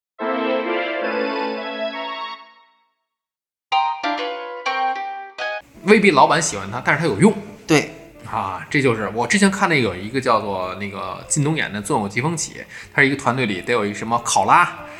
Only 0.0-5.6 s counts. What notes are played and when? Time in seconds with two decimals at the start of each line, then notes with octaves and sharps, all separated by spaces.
0.18 A#3 C4 E4 A4 C5 E5
0.64 E4 F4 C5 D5 F5
1.01 A3 C#4 B4 A5 D#7
1.57 E5 G#6
1.92 A#5 C#6
3.72 G5 A#5 C6 D#6
4.03 D4 E4 G4 F5
4.18 F4 B4 C#5
4.66 C4 A#4 G5 C#6
4.95 G4
5.38 D#5 F#5 G#5